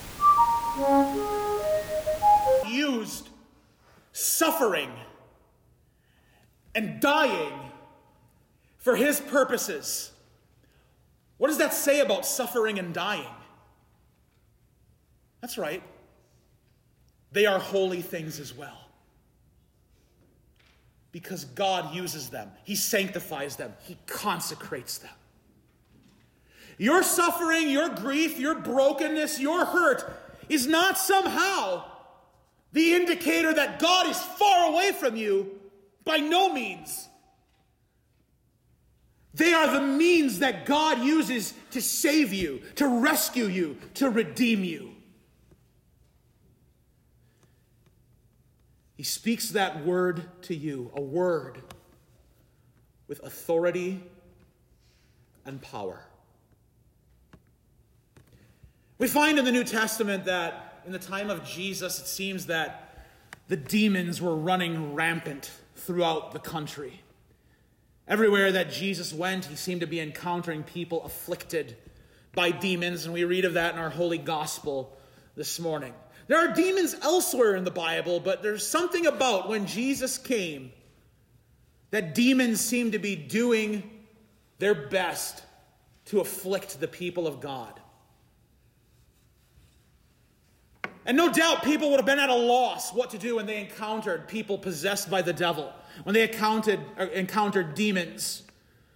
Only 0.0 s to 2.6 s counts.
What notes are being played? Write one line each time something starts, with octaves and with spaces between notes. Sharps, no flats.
D6
A#5
C#4
G#4
D#5
D#5
G#5
C5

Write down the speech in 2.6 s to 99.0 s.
used suffering and dying for his purposes, what does that say about suffering and dying? That's right. They are holy things as well. Because God uses them, He sanctifies them, He consecrates them. Your suffering, your grief, your brokenness, your hurt is not somehow the indicator that God is far away from you. By no means. They are the means that God uses to save you, to rescue you, to redeem you. He speaks that word to you, a word with authority and power. We find in the New Testament that in the time of Jesus, it seems that the demons were running rampant throughout the country. Everywhere that Jesus went, he seemed to be encountering people afflicted by demons, and we read of that in our holy gospel this morning. There are demons elsewhere in the Bible, but there's something about when Jesus came that demons seem to be doing their best to afflict the people of God. And no doubt people would have been at a loss what to do when they encountered people possessed by the devil, when they encountered, uh, encountered demons